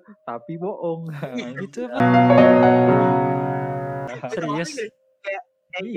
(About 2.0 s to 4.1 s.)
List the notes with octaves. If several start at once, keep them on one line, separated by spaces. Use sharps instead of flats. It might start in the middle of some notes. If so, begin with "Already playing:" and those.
Already playing: B2 F#3 F5
F5
C#5
B2 F#3 D#5
F#5
C#3 F#3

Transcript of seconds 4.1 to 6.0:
Minta Serius? Kayak kayak gini.